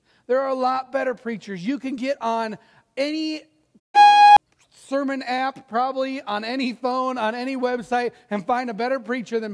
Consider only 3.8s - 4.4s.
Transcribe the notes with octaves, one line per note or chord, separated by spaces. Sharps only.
G#5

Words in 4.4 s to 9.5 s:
sermon app, probably on any phone, on any website, and find a better preacher than